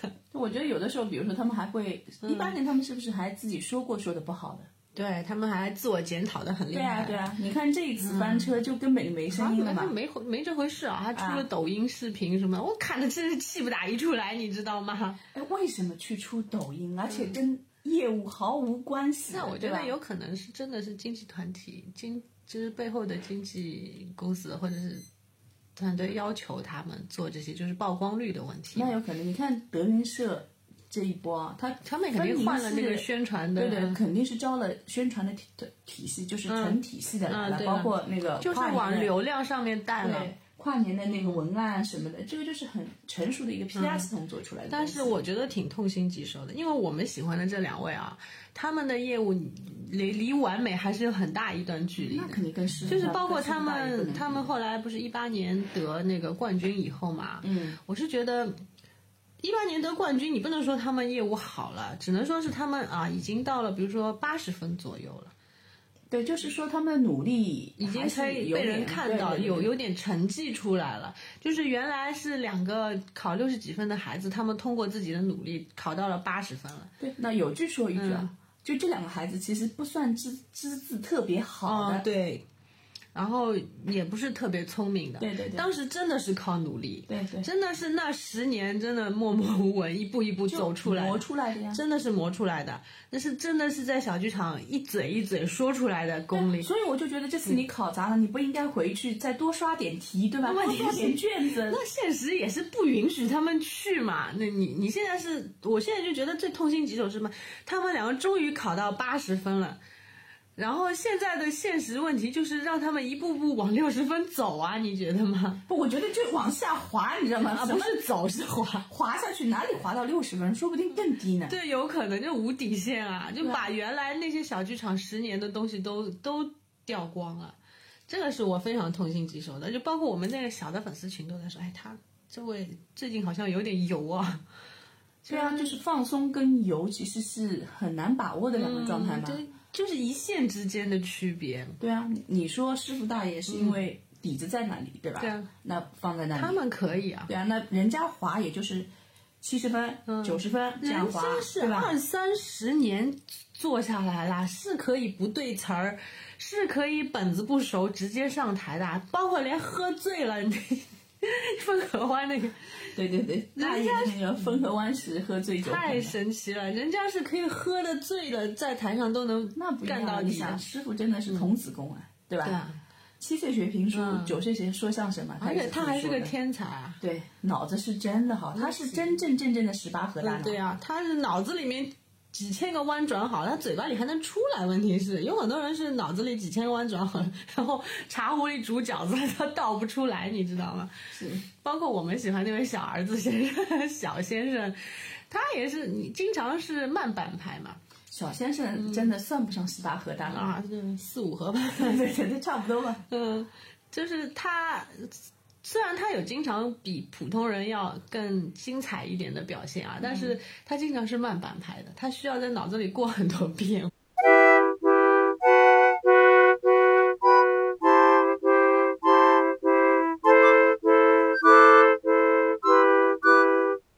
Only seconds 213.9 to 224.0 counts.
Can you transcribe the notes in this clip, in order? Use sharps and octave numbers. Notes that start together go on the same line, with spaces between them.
F#5
E4 G4 B4 E5 G5
E4 G4 B4
F#4 B4 F#5 A5
F#4 B4
F#4 B4
F#4 B4 G5 B5
E4 G4 C5 A5 C6
E4 G4 C5
E4 G4 C5 A5 C6
E4 G4 C5
E4 A4 C5 A5 C6
B5 D6
E4 A4 C5
G6
E4 A4 C5 D6 F#6
E4 A4 C5
E4 G4 B4 C6 E6
E4 G4 B4 D6 F#6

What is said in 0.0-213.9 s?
我觉得有的时候，比如说他们还会一八年，他们是不是还自己说过说的不好的？对他们还自我检讨的很厉害。对啊，对啊，你看这一次翻车就根本就没声音了嘛，没没这回事啊，还出了抖音视频什么，我看的真是气不打一处来，你知道吗？哎，为什么去出抖音，而且跟业务毫无关系？那我觉得有可能是真的是经纪团体经，就是背后的经纪公司或者是团队要求他们做这些，就是曝光率的问题。那有可能，你看德云社。这一波，他他们肯定换了那个宣传的，对对，肯定是招了宣传的体的体系，就是纯体系的来了，包括那个就是往流量上面带了。跨年的那个文案什么的，这个就是很成熟的一个 PR 系统做出来的。但是我觉得挺痛心疾首的，因为我们喜欢的这两位啊，他们的业务离离完美还是有很大一段距离。那肯定更是，就是包括他们，他们后来不是一八年得那个冠军以后嘛，嗯，我是觉得。一八年得冠军，你不能说他们业务好了，只能说是他们啊，已经到了比如说八十分左右了。对，就是说他们的努力已经可以被人看到，有有点成绩出来了。就是原来是两个考六十几分的孩子，他们通过自己的努力考到了八十分了。对，那有句说一句啊，就这两个孩子其实不算资资质特别好的。对。然后也不是特别聪明的，对对对，当时真的是靠努力，对对，真的是那十年真的默默无闻，一步一步走出来，磨出来的呀，真的是磨出来的，那是真的是在小剧场一嘴一嘴说出来的功力。所以我就觉得这次你考砸了，你不应该回去再多刷点题，对吧？多刷点卷子。那现实也是不允许他们去嘛。那你你现在是，我现在就觉得最痛心疾首是什么？他们两个终于考到八十分了。然后现在的现实问题就是让他们一步步往六十分走啊，你觉得吗？不，我觉得就往下滑，你知道吗？不是走是滑，滑下去哪里滑到六十分？说不定更低呢。对，有可能就无底线啊，就把原来那些小剧场十年的东西都都掉光了。这个是我非常痛心疾首的，就包括我们那个小的粉丝群都在说，哎，他这位最近好像有点油啊。对啊，就是放松跟油其实是很难把握的两个状态嘛。就是一线之间的区别。对啊，你说师傅大爷是因为底子在那里，对吧？对啊，那放在那里，他们可以啊。对啊，那人家滑也就是七十分、九十分这样滑，对吧？二三十年做下来啦，是可以不对词儿，是可以本子不熟直接上台的，包括连喝醉了。你风可欢那个，对对对，人家那个风和湾石喝醉酒，太神奇了。人家是可以喝的醉了，在台上都能那不干到你想，师傅真的是童子功啊，对吧？对啊，七岁学评书，九岁学说相声嘛，而且他还是个天才啊。对，脑子是真的好，他是真真正正的十八核大脑。对啊，他是脑子里面几千个弯转好，他嘴巴里还能出来。问题是有很多人是脑子里几千个弯转好了， 然后茶壶里煮饺子他倒不出来，你知道吗？是，包括我们喜欢那位小儿子先生，小先生，他也是你经常是慢半拍嘛。小先生真的算不上十八核弹了，啊，四五核吧。对对对，差不多吧。嗯，就是他，虽然他有经常比普通人要更精彩一点的表现啊，但是他经常是慢半拍的，他需要在脑子里过很多遍。